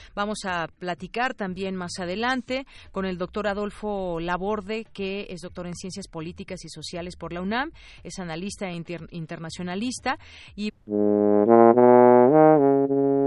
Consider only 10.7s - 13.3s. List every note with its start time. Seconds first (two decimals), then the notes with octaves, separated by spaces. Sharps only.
10.90 G#2
11.47 A#2
11.75 B2
12.31 D#3
12.59 C#3
12.88 C#3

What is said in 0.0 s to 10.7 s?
Vamos a platicar también más adelante con el doctor Adolfo Laborde, que es doctor en Ciencias Políticas y Sociales por la UNAM, es analista e internacionalista. Y